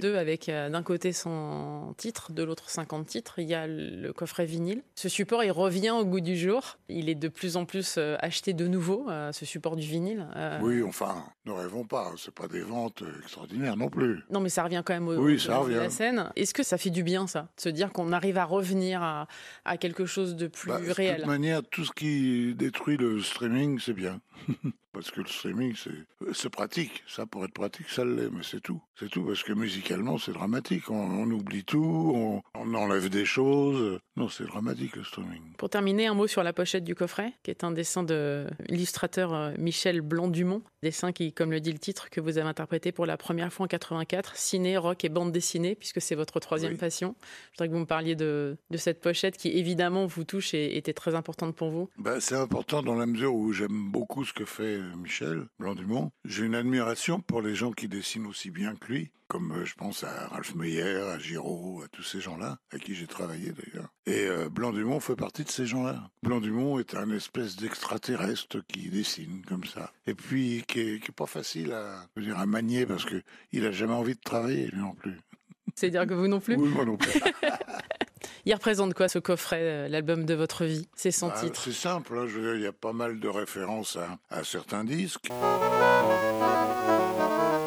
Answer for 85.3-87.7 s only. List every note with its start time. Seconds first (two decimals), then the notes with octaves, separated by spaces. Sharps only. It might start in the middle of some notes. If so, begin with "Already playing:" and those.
Already playing: B2
85.42 F#3 G#4
85.61 B2 A4
85.71 A4
85.80 F#3 B4
86.00 A2
86.10 C#5
86.20 A2
86.40 B3 E4
86.47 F#4
86.53 E4
86.59 A2
86.69 F#4
86.78 A2
86.88 E4
86.97 F#3 F#4
87.18 A3 D#4
87.30 D#4
87.37 D#3 E4
87.50 D#4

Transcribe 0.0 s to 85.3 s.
deux avec euh, d'un côté 100 titres, de l'autre 50 titres. Il y a le coffret vinyle. Ce support, il revient au goût du jour. Il est de plus en plus euh, acheté de nouveau, euh, ce support du vinyle. Oui, enfin, ne rêvons pas, c'est pas des ventes extraordinaires non plus. Non, mais ça revient quand même au Oui, ça devant de revient. la scène. Est-ce que ça fait du bien, ça De se dire qu'on arrive à revenir à, à quelque chose de plus Bah, de réel? toute manière, tout ce qui détruit le streaming, c'est bien. parce que le streaming, c'est, c'est pratique. Ça, pour être pratique, ça l'est, mais c'est tout. C'est tout, parce que musicalement, c'est dramatique. On, on oublie tout, on, on enlève des choses. Non, c'est dramatique, le streaming. Pour terminer, un mot sur la pochette du coffret, qui est un dessin de l'illustrateur euh, Michel Blanc-Dumont. Dessin qui, comme le dit le titre, que vous avez interprété pour la première fois en 84, ciné, rock et bande dessinée, puisque c'est votre troisième Oui. passion. Je voudrais que vous me parliez de, de cette pochette qui, évidemment, vous touche et était très importante pour vous. Bah, c'est important dans la mesure où j'aime beaucoup ce que fait euh, Michel Blanc-Dumont. J'ai une admiration pour les gens qui dessinent aussi bien que lui, comme euh, je pense à Ralph Meyer, à Giraud, à tous ces gens-là, à qui j'ai travaillé d'ailleurs. Et euh, Blanc-Dumont fait partie de ces gens-là. Blanc-Dumont est un espèce d'extraterrestre qui dessine comme ça. Et puis qui est, qui est pas facile à, je veux dire, à manier parce que il a jamais envie de travailler, lui non plus. C'est-à-dire que vous non plus Oui, moi non plus. Il représente quoi ce coffret, euh, l'album de votre vie? C'est 100 Bah, titres. C'est simple, hein, il y a pas mal de références à, à certains disques.